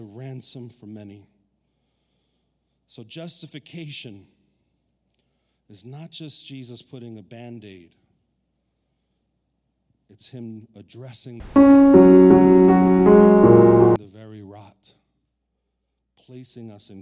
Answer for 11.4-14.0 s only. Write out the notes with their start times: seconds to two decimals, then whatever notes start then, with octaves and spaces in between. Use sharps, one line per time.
11.56 C#4
11.94 F#3
12.30 F#3
12.68 F#4
13.06 G#3
13.43 A#2
13.80 F#4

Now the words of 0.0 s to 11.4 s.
a ransom for many. So, justification is not just Jesus putting a band aid, it's Him addressing